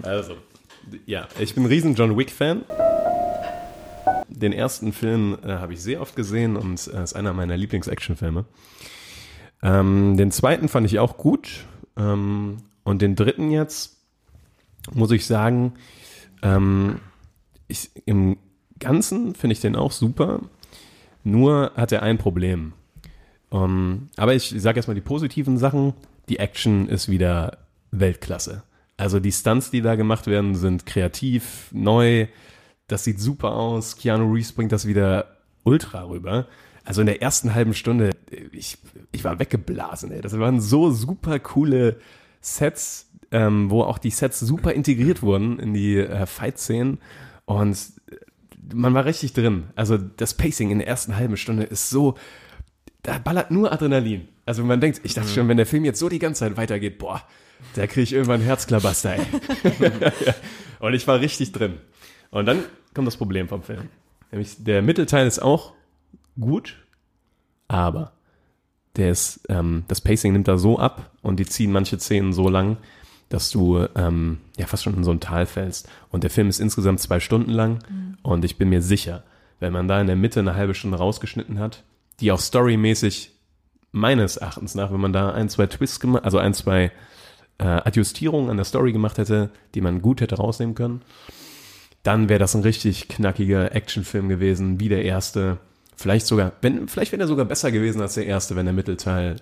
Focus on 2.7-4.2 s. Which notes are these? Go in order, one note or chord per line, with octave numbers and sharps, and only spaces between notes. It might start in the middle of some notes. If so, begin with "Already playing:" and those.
Already playing: D#5
E5
F5
F#5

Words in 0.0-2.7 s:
Also, ja, ich bin ein riesen John Wick-Fan.